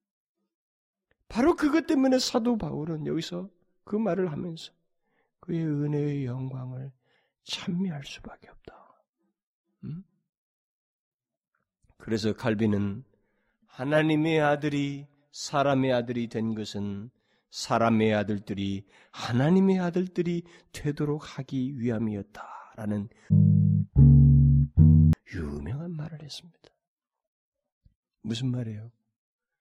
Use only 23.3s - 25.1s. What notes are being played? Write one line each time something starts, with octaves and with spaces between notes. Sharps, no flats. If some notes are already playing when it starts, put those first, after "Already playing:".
Already playing: G#2 D#3 G3
C#2 C#3 F3 A#3
F2 D#3 A#3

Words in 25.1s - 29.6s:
유명한 말을 했습니다. 무슨 말이에요?